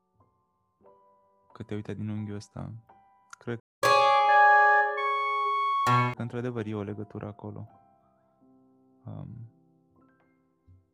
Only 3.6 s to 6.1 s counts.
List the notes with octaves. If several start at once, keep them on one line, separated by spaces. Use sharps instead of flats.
G#4 C#5 D6
D5 G#5
C#6
B2